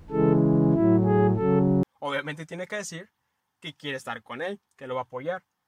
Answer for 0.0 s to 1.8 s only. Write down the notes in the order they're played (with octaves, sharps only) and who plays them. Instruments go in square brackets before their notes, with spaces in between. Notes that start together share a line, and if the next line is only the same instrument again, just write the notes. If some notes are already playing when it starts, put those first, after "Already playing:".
[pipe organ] C#3 E3 G#3 A4
A2 F#3 E4
G#4
C#3 F#3 A4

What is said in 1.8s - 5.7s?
obviamente tiene que decir que quiere estar con él, que lo va a apoyar,